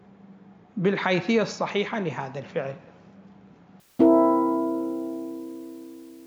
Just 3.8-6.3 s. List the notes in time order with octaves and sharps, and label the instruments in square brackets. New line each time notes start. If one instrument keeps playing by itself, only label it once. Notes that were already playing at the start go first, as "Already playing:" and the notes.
[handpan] C4 E4 A#4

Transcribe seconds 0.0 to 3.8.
بالحيثية الصحيحة لهذا الفعل.